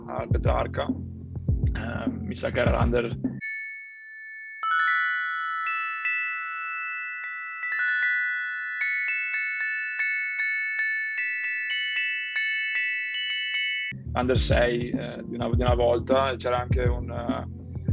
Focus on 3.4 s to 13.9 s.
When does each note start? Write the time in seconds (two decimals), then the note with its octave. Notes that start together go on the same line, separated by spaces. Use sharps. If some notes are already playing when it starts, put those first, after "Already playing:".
Already playing: A6 C#7
4.63 E6
4.71 F#6
4.79 A6
4.88 B6
5.66 B6 E7
6.05 B6 E7
7.24 B6
7.63 B6
7.72 A6
7.79 F#6
7.88 A6
8.03 B6
8.81 A6 C#7
9.08 B6 E7
9.33 A6 C#7
9.61 A6
9.99 A6 C#7
10.39 A6 C#7
10.79 A6 C#7
11.18 B6 E7
11.44 B6 E7
11.70 C#7 F#7
11.96 B6 E7
12.36 A6 C#7
12.75 B6 E7
13.14 F#7
13.30 C#7 F#7
13.54 C#7 F#7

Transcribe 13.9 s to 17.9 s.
under 6 eh, di, una, di, una, volta c'era anche un, uh,